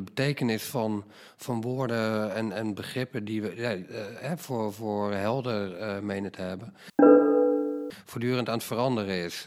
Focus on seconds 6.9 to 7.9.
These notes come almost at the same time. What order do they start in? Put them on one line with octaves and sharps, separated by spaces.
D4 B4 A4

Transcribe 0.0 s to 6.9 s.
betekenis van, van woorden en, en begrippen die we ja, uh, voor, voor helder menen te hebben,